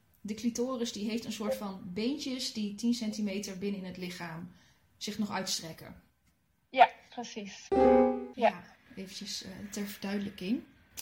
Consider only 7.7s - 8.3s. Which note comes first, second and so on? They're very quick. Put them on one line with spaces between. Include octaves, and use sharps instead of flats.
G4 C4 G#4 B3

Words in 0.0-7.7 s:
de clitoris die heeft een soort van beentjes die 10 centimeter binnen in het lichaam zich nog uitstrekken. Ja, precies.